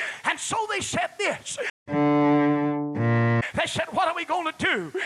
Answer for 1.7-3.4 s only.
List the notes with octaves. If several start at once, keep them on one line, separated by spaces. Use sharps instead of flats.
D3
A#2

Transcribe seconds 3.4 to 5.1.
They said, what are we going to do?